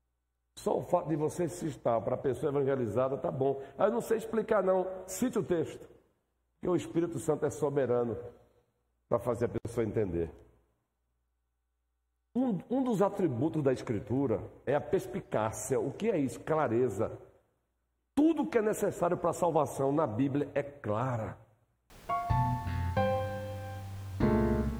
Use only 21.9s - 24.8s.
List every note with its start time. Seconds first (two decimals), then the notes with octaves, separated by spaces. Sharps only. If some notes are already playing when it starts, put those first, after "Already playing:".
22.09 F5 C#6
22.30 F1 B2 B3 A5
22.66 F2 B2
22.97 G2 G3 C5 G5
24.20 C2 A#2 C#3 G#3 A3 D4